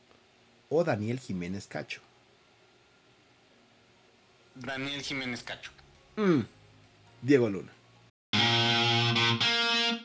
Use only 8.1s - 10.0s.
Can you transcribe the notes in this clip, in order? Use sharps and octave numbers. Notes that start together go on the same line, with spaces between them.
G#2
A#2
A#2
A#3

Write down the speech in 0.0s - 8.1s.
o Daniel Jiménez Cacho. Daniel Jiménez Cacho. Mm, Diego Luna.